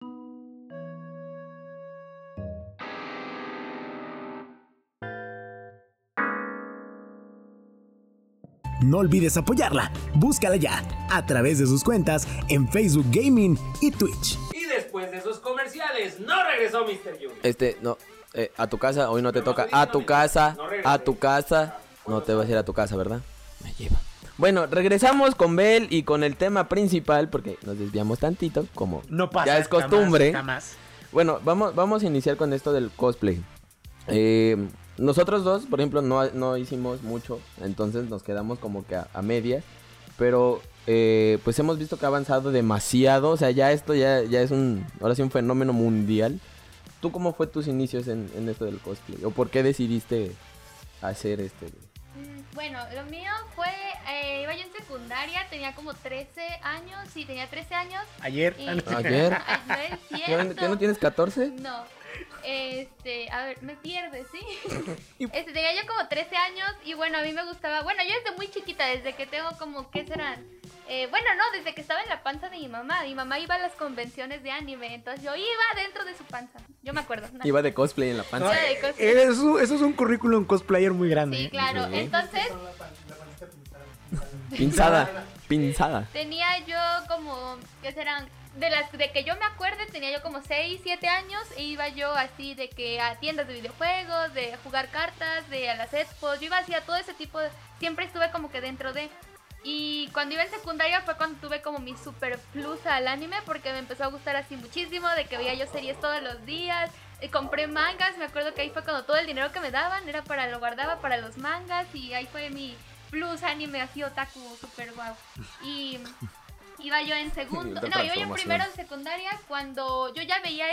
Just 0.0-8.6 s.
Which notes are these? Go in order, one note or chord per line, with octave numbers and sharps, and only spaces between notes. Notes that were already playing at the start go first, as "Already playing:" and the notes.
B3 D#4 B5
E3 C#5
E2 G2 D#5
B3 C4 D4 D#4 G4 G#4
A2 G4 B4 F5 G6 A6
G#3 A#3 B3 C#4 D#4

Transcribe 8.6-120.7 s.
No olvides apoyarla, búscala ya a través de sus cuentas en Facebook Gaming y Twitch. Y después de esos comerciales, no regresó Mr. Yu. Este, no. Eh, a tu casa, hoy no te toca. A tu casa, a tu casa. No te vas a ir a tu casa, ¿verdad? Me lleva. Bueno, regresamos con Bel y con el tema principal, porque nos desviamos tantito, como No pasa. ya es costumbre. Jamás. Bueno, vamos, vamos a iniciar con esto del cosplay. Eh, nosotros dos, por ejemplo, no, no hicimos mucho, entonces nos quedamos como que a, a medias. Pero eh, pues hemos visto que ha avanzado demasiado. O sea, ya esto ya, ya es un, ahora sí un fenómeno mundial. ¿Tú cómo fue tus inicios en, en esto del cosplay? ¿O por qué decidiste hacer este? Mm, Bueno, lo mío fue, eh, iba yo en secundaria, tenía como 13 años, sí, tenía 13 años. Ayer. Y- Ayer. Ay, no es ¿Qué, cierto. qué no tienes 14? No. Este, a ver, me pierdes, ¿sí? Este, tenía yo como 13 años y bueno, a mí me gustaba, bueno, yo desde muy chiquita, desde que tengo como, ¿qué serán? Eh, bueno, no, desde que estaba en la panza de mi mamá. Mi mamá iba a las convenciones de anime, entonces yo iba dentro de su panza. Yo me acuerdo. ¿no? Iba de cosplay en la panza. Eh, eso, eso es un currículum cosplayer muy grande. Sí, ¿eh? claro. Sí. Entonces. Pinzada, pinzada. tenía yo como, ¿qué serán? De las de que yo me acuerde, tenía yo como 6, 7 años e iba yo así de que a tiendas de videojuegos, de jugar cartas, de a las expos, yo iba así a todo ese tipo de... Siempre estuve como que dentro de... Y cuando iba en secundaria fue cuando tuve como mi super plus al anime porque me empezó a gustar así muchísimo, de que veía yo series todos los días, eh, compré mangas, me acuerdo que ahí fue cuando todo el dinero que me daban era para, lo guardaba para los mangas y ahí fue mi plus anime así otaku super guau. Y Iba yo en segundo, no, iba yo en primero en secundaria cuando yo ya veía